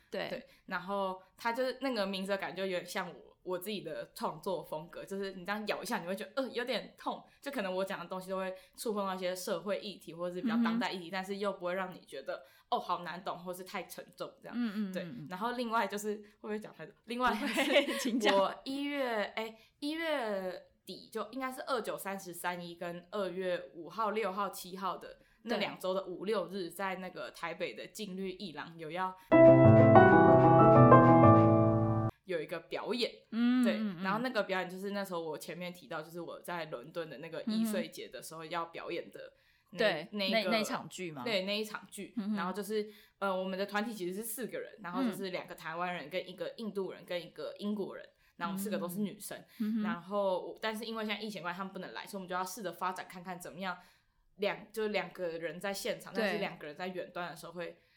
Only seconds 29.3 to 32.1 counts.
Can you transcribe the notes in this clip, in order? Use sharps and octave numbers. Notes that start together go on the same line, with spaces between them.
C3 E4 E5
C3
A2
C4
G3 F#4 F#5
E3
C3
E3
A3 E5 E6
B2 D5 D6
E3 C5 C6
E3
A2 D5 D6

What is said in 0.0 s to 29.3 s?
对。对，然后它就是那个名字的感觉有点像我我自己的创作风格，就是你这样咬一下，你会觉得呃有点痛，就可能我讲的东西都会触碰到一些社会议题或者是比较当代议题，但是又不会让你觉得哦好难懂或是太沉重这样。嗯嗯，对，然后另外就是会不会讲太多？另外是请讲我一月哎一月底就应该是二九三十三一跟二月五号六号七号的那对两周的五六日，在那个台北的静律艺廊有要